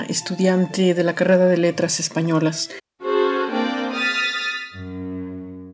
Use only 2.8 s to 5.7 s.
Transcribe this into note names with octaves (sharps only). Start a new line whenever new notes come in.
C#4 F#4 G#4 A4 C5
A#3 C4 D4 A#4 D5 G5
D#6 F6 A6 B6
F#2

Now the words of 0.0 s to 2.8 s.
estudiante de la carrera de letras españolas.